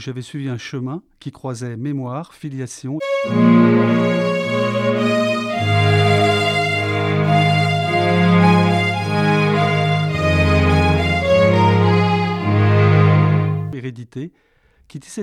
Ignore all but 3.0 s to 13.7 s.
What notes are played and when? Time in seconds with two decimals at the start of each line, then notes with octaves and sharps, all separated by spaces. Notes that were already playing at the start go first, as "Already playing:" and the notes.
Already playing: C#5
3.26 A#2 F3 G#3
3.83 C#5
4.40 A#2 G#3
4.98 D#5
5.55 G#2 D#3 G#3 F5
6.69 G#2 D#3 G#3
7.26 F5
7.83 G#2 F3 G#3 F5
8.40 G#5
8.69 F5
8.97 G#2 D#3 G#3 G#5
9.54 F5
10.11 F2 D#3 G#3 D#5
10.69 G#5
10.97 F5
11.25 G#2 F3 G#3 C#5
11.54 A#4
11.82 G#4
12.40 G#2 D#3 G#3 F4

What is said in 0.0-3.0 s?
j'avais suivi un chemin qui croisait mémoire, filiation,